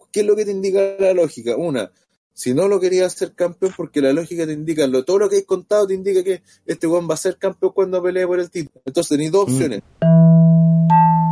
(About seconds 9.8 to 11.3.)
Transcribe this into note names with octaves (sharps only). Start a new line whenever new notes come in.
E3
A5